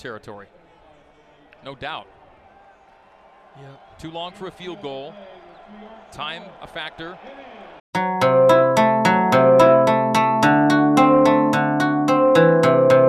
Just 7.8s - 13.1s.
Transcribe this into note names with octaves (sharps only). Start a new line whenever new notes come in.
F#3
C3
E4
A3
F#3
C3
E4
A3
A3
D3
F#4
C4
A3
D3
F#4
C4
E3
C3
C3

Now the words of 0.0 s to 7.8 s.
territory. No doubt. Yep. Too long for a field goal. Time a factor.